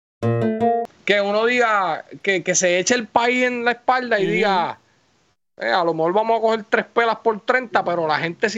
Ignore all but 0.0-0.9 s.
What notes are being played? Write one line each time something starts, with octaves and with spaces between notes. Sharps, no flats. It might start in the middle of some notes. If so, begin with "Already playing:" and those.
A#2
A3
A#3